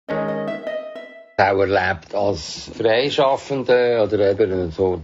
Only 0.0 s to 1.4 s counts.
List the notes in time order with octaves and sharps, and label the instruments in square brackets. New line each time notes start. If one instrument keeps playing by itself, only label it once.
[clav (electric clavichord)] D#3 G#3 C#4 [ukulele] D#5
[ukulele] D#5
E5
D#5
E5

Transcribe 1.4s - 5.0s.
auch erlebt als Freischaffende oder eben so